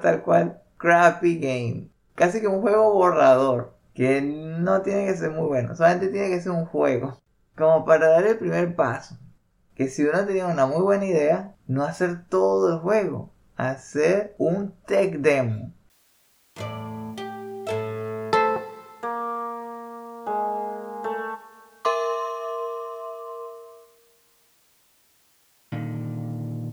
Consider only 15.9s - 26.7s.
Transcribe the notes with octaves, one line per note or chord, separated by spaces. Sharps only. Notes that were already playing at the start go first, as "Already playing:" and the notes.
E2 A2 D5
G4
A2 A4 E5
A3 A4 B4 C5
A#3
G#3
A3
A#4 E5 C6 D6
A#2 D3 D#3